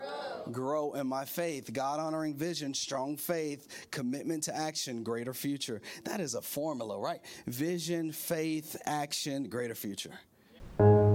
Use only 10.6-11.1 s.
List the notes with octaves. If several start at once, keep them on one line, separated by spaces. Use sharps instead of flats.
G#2 G#3